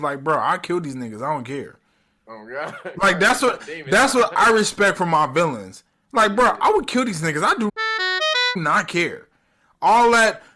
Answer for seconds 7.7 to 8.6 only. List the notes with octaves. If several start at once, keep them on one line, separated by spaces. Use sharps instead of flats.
A4
F#4
D#5
B4